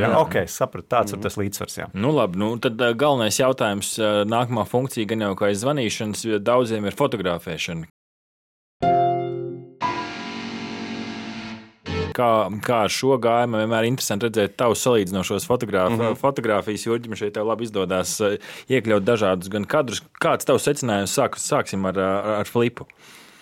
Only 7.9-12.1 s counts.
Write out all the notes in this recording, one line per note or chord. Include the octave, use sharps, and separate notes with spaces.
C3 F3 F5
F1 A2 A#3 B5
F#1
G1 F2 D#3 E3 A4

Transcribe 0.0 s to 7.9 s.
Jā, jā. jā. ok, sapratu. Tāds mm. ir tas līdzsvars. Jā. Nu, labi, nu, tad galvenais jautājums, nākamā funkcija, gan jau kā aiz zvanīšanas, daudziem ir fotografēšana.